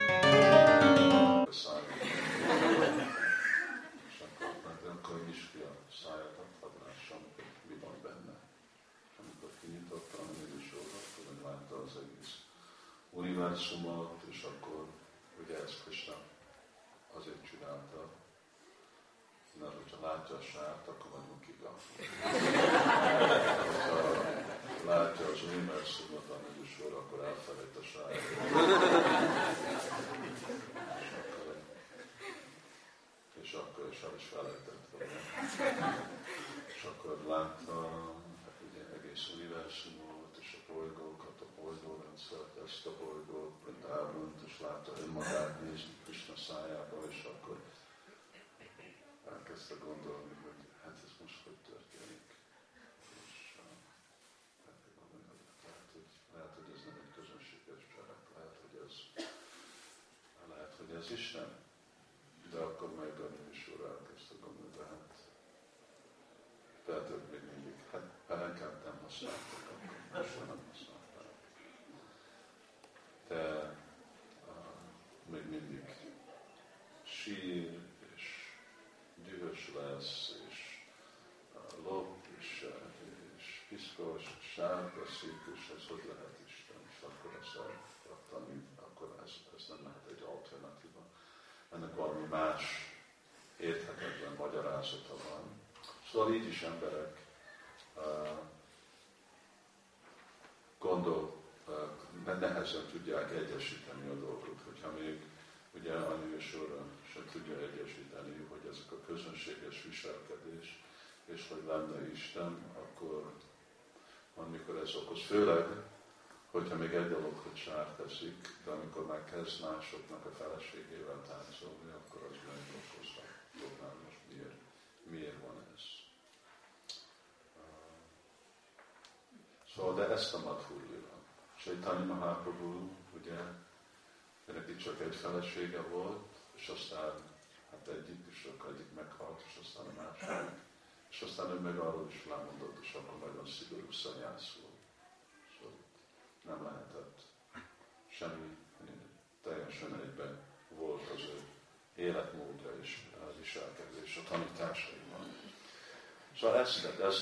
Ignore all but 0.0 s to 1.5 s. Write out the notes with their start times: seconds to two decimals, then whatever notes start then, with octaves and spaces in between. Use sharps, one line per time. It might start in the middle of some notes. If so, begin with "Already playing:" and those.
Already playing: C#5
0.08 F#3
0.22 C#3 D5
0.32 G#4
0.37 A3 G4
0.52 A3 D#4
0.66 A#2 D4
0.80 F#3 C#4
0.95 F#3 C#4
1.10 G3 C4
1.25 G3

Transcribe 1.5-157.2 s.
a szájadon. És akkor, mert akkor is ki a szájadat, hadd lássam, mi van benne. És amikor kinyitottam a műsort, akkor látta az egész univerzumot, és akkor ugye ezt Krishna azért csinálta, mert hogyha látja a sárt, akkor vagyunk igazán. Ha látja az univerzumot, amit is sor, akkor elfelejt a sárt. és akkor is el is felejtett volna. És akkor láttam, hát ugye egész univerzumot, és a bolygókat, a bolygórendszert, ezt a bolygót, Brindávont, és látta önmagát nézni Krishna szájába, és akkor elkezdte gondolni, hogy hát ez most hogy történik. És hát gondolni, hogy lehet, hogy, lehet, hogy ez nem egy közönséges család, lehet, hogy ez, lehet, hogy ez Isten. De akkor majd a műsor elkezdte gondolni, de hát tehát még mindig, hát pelenkát nem használtak, akkor most nem használták. De uh, még mindig sír, dühös lesz, és lop, és, és piszkos, sárga, szűkös, ez hogy lehet Isten, és akkor ezt elraktani, akkor ez, ez nem lehet egy alternatíva. Ennek valami más érthetetlen magyarázata van. Szóval így is emberek gondol, uh, nehezen tudják egyesíteni a dolgot, hogyha még ugye anyősora sem tudja egyesíteni, hogy ezek a közönséges viselkedés, és hogy lenne Isten, akkor amikor ez okoz, főleg, hogyha még egy hogy sár teszik, de amikor már kezd másoknak a feleségével táncolni, akkor az meg okozza. Tudnám most miért, miért van ez. Szóval, de ezt a Madhurlila. Chaitanya Mahaprabhu, ugye, neki csak egy felesége volt, és aztán hát egyik, és akkor egyik meghalt, és aztán a másik. És aztán ő meg arról is lemondott, és akkor nagyon szigorú szanyász volt. Szóval nem lehetett semmi, teljesen egyben volt az ő életmódja és viselkedés a tanításaiban. Szóval ezt, ez